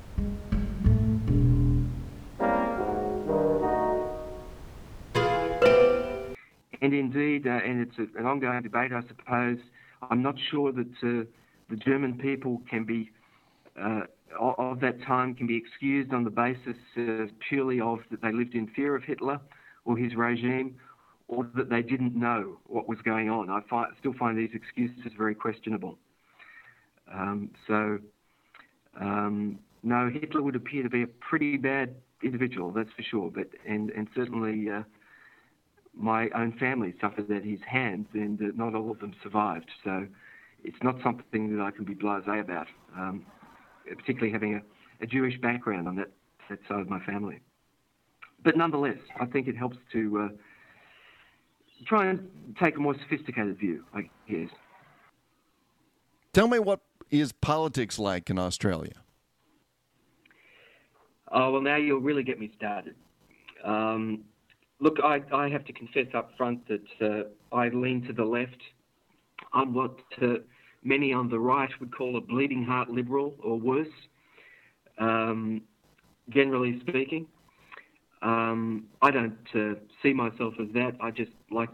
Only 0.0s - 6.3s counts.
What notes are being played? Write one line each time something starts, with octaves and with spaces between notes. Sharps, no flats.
G#3
F#3 G#3
A2 A3
E1
G3 G#3 A#3 C4 C#4 E4
C#2 G#2 F#4
G2 D#3
D3 A3 D#4 F#4
E3 F4 G#4
B3 G4 B4 C5 E5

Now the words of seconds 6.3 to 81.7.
And indeed, uh, and it's a, an ongoing debate, I suppose. I'm not sure that uh, the German people can be of that time can be excused on the basis uh, purely of that they lived in fear of Hitler or his regime, or that they didn't know what was going on. I find, still find these excuses very questionable. Um, so, um, no, Hitler would appear to be a pretty bad individual, that's for sure. But and and certainly. Uh, my own family suffered at his hands, and uh, not all of them survived. So it's not something that I can be blasé about. Um, particularly having a, a Jewish background on that, that side of my family. But nonetheless, I think it helps to uh, try and take a more sophisticated view, I guess. Tell me what is politics like in Australia? Oh, well, now you'll really get me started. Um, look, I, I, have to confess up front that uh, I lean to the left. I'm what uh, many on the right would call a bleeding heart liberal or worse, um, generally speaking. Um, I don't uh, see myself as that. I just like